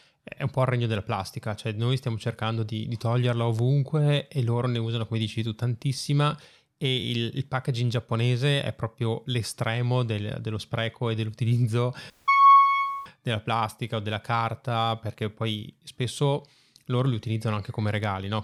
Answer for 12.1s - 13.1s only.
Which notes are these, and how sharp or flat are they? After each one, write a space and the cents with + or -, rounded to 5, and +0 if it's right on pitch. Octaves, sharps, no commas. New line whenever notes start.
C#6 -5